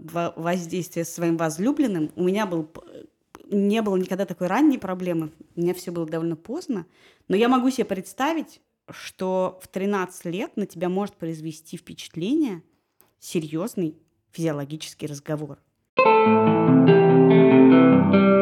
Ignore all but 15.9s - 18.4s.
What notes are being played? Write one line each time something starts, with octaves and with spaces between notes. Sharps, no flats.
C5
A3 A4
A2
E3
C3
E3 G4
C3
A3
C3
E3
G2
G3